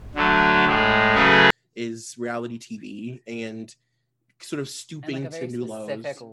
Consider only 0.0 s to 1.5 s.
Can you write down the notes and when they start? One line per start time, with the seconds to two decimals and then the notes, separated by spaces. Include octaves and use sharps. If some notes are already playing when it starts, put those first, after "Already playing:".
0.15 D3 F#3 A3
0.65 A2 G#3
1.14 C#3 F#3 A3 G#4 B4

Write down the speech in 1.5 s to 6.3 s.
is reality TV and sort of And stooping like a very to new specific lows.